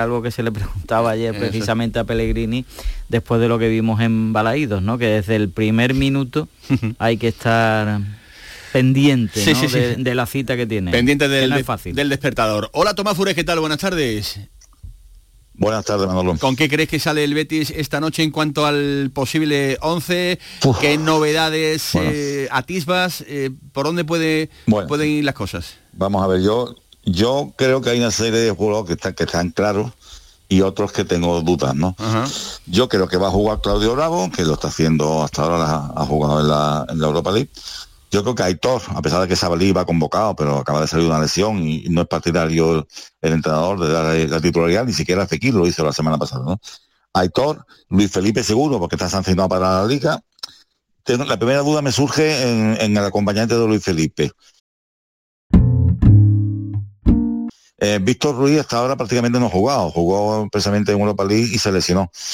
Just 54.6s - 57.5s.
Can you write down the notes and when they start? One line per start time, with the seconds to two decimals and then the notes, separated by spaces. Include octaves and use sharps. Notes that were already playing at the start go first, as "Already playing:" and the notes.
55.54 F2 B2
56.02 G#2 C#4
57.06 A#3 D4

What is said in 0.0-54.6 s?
algo que se le preguntaba ayer precisamente a Pellegrini después de lo que vimos en Balaídos, ¿no? Que desde el primer minuto hay que estar pendiente Sí, ¿no? sí, sí. De, de la cita que tiene. Pendiente del, no es de- fácil. del despertador. Hola Tomás Fures, ¿qué tal? Buenas tardes. Buenas tardes, Manolo. ¿Con qué crees que sale el Betis esta noche en cuanto al posible 11? ¿Qué novedades eh, atisbas? Eh, ¿Por dónde puede, Bueno. pueden ir las cosas? Vamos a ver, yo yo creo que hay una serie de jugadores que están, que están claros y otros que tengo dudas, ¿no? Yo creo que va a jugar Claudio Bravo, que lo está haciendo hasta ahora, la- ha jugado en la, en la Europa League. Yo creo que Aitor, a pesar de que Sabalí va convocado, pero acaba de salir una lesión y no es partidario el, entrenador de dar la titularidad, ni siquiera Fekir lo hizo la semana pasada, ¿no? Aitor, Luis Felipe seguro, porque está sancionado para la liga. La primera duda me surge en, en el acompañante de Luis Felipe.